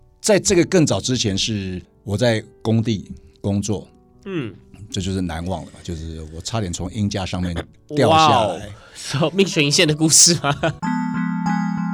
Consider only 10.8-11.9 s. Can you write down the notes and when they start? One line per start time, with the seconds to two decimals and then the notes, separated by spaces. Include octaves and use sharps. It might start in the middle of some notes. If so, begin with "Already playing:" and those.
10.82 F3 G#3 B3 A5
11.14 F3 G#3 B3
11.46 F3 G#3 B3 G#5
11.77 F3